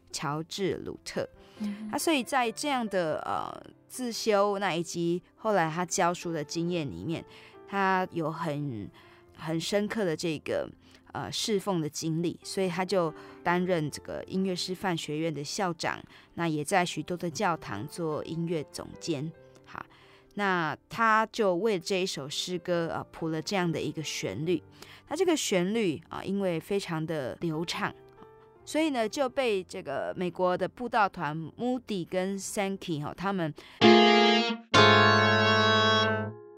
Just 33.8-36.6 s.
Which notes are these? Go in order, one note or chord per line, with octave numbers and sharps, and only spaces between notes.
A3 A#3 F4 G#4
G#2 A3 F4 G#4 C#5